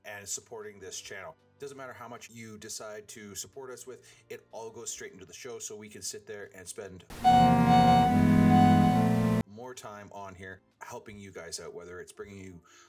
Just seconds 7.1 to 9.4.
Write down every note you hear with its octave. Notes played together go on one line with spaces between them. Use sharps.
E2 C3 F3 A#3 F#5
F#5
G2 E3 G#3 B3
F#5
A#2 F3 A3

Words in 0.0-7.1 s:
and supporting this channel. Doesn't matter how much you decide to support us with, it all goes straight into the show so we can sit there and spend